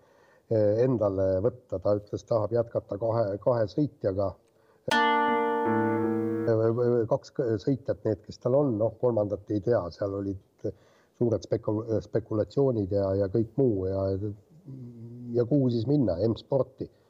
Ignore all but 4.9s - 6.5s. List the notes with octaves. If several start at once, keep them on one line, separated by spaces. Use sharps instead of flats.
A#3 D4
A#3
A2
A2